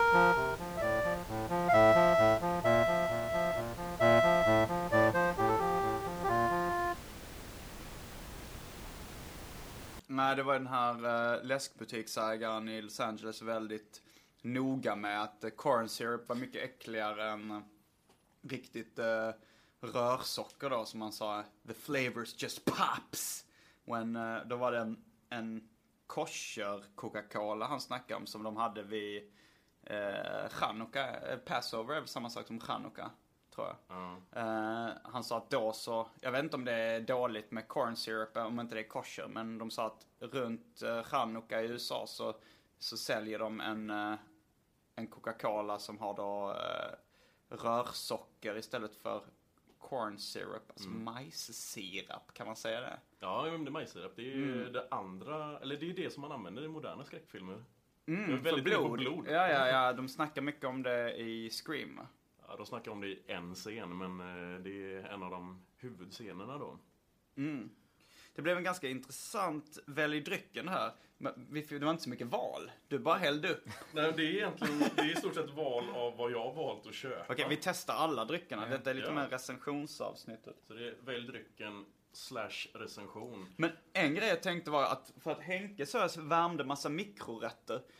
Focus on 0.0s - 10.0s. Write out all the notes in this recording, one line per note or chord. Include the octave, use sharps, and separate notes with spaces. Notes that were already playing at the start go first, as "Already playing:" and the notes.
Already playing: A#4
F3
C3
F3
E5
A2 D5
F3
A2
F3
F5
A2 E5
F3
A2
F3
A#2 E5
F3
A#2
F3
A#2
F3
A#2 E5
F3
A2
F3
A2 D5
F3 C5
A2 G4
A4
F3 G4
A2
F3
G4
A#2 F4
F3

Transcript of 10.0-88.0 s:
Nej, det var den här uh, läskbutiksägaren i Los Angeles väldigt noga med att uh, corn syrup var mycket äckligare än eh, riktigt rörsocker då, som man sa. The flavors just pops! When, eh, då var det en, en kosher Coca-Cola han snackade om som de hade vid uh, Chanukka. Eh, Passover är väl samma sak som Chanukka, tror jag. Ja. Eh, han sa att då så, jag vet inte om det är dåligt med corn syrup, om inte det är kosher, men de sa att runt uh, Chanukka i USA så, så säljer de en, eh, en Coca-Cola som har då uh, rörsocker istället för corn syrup, alltså majssirap, kan man säga det? Ja, men det är majssirap. Det är ju Mm. det andra, eller det är det som man använder i moderna skräckfilmer. Mm, Det är för väldigt mycket blod. blod. Ja, ja, ja, de snackar mycket om det i Scream. Ja, de snackar om det i en scen, men eh, det är en av de huvudscenerna då. Det blev en ganska intressant välj drycken här. Det var inte så mycket val. Du bara hällde upp. Nej, det är egentligen, det är i stort sett val av vad jag har valt att köpa. Okej, vi testar alla dryckerna. Detta är lite Ja. mer recensionsavsnittet. Så det är välj drycken slash recension. Men en grej jag tänkte var att för att Henke så här värmde massa mikrorätter.